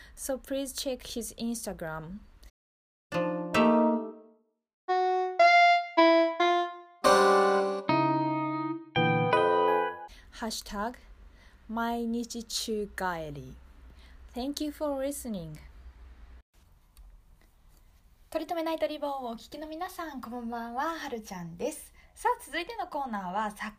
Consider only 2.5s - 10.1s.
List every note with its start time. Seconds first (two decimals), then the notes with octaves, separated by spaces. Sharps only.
3.12 F3 D4 D#4
3.54 A3 A#3 D#4 G4 E5
4.89 F#4
5.39 F5
5.98 E4
6.40 F4
7.04 G3 G#3 C#4 D4 G4 C5 F#5
7.89 C#3 D#4 E4
8.96 A#2 D3 E3 B3 G5
9.33 F2 B4 D#5 G5
9.68 G#5